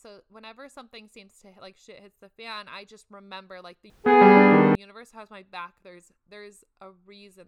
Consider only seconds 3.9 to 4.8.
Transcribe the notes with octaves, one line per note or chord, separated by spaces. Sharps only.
B3 G#4
G3
D4
D#3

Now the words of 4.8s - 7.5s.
universe has my back. There's there's a reason.